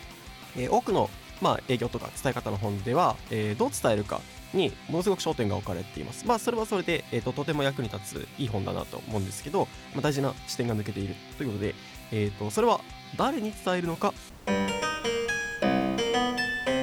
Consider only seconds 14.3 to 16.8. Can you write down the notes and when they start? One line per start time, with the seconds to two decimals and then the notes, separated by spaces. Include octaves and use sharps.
14.48 G2
14.68 A#4
14.82 D#4
15.05 A#3
15.28 G#5
15.62 C2
15.98 A#3
16.14 B3
16.38 A5
16.67 C3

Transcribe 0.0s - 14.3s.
えー、多くの、まあ、営業とか伝え方の本では、え、どう伝えるかにものすごく焦点が置かれています。まあそれはそれで、えーと、とても役に立ついい本だなと思うんですけど、まあ、大事な視点が抜けているということで、えーと、それは誰に伝えるのか